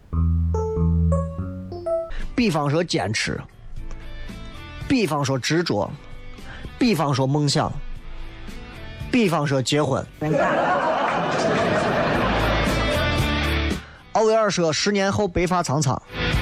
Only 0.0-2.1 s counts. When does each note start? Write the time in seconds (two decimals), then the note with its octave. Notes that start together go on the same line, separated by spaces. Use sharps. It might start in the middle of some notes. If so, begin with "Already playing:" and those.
0.13 E2
0.54 A4
0.76 E2
1.12 C#5
1.38 F#2
1.72 F4
1.86 E5